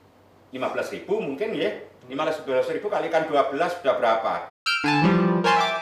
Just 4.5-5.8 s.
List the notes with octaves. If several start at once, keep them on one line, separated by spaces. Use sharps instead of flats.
E6 F6 G6 D7
D3 G#5 A5
E3 F3 G3
A#4 C5 C#5 G#5 A5 C6
E5 G5 D6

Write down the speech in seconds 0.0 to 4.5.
15.000 mungkin ya. 15.000 ribu kalikan 12 sudah berapa?